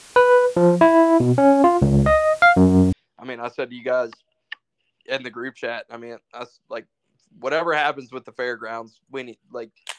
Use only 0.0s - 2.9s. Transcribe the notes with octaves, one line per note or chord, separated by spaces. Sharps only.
B4
F3
E4
B2
C#4
F4
C#2
D#5
F5
F#2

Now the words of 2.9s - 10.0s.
I mean, I said to you guys in the group chat. I mean, that's like whatever happens with the fairgrounds, we need like